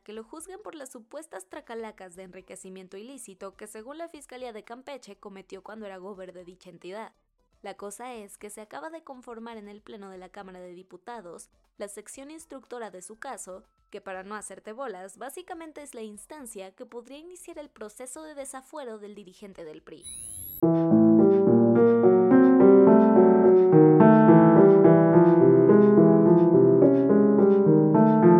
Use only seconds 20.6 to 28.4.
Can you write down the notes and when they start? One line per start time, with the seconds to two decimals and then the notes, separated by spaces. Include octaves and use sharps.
20.63 E3
20.91 A2
21.19 G3
21.47 A#2
21.75 A#3
22.03 F#3
22.31 C4
22.60 G3
22.87 A3
23.16 F#3
23.44 F#3
23.72 D#3
24.00 A3
24.28 E3
24.56 G3
24.84 E3
25.13 F3
25.41 C3
25.69 G#3
25.97 E3
26.26 F3
26.53 C3
26.82 C#4
27.09 G#3
27.38 G3
27.66 D#3
27.94 A3
28.22 F3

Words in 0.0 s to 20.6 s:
que lo juzguen por las supuestas tracalacas de enriquecimiento ilícito que según la Fiscalía de Campeche cometió cuando era gober de dicha entidad. La cosa es que se acaba de conformar en el Pleno de la Cámara de Diputados la sección instructora de su caso, que para no hacerte bolas, básicamente es la instancia que podría iniciar el proceso de desafuero del dirigente del PRI.